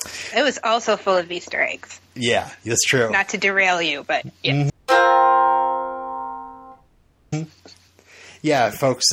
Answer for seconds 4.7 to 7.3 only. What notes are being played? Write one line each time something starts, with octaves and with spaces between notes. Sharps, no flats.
C4 F4 A#4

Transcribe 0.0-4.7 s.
It was also full of Easter eggs. Yeah, that's true. Not to derail you, but yes.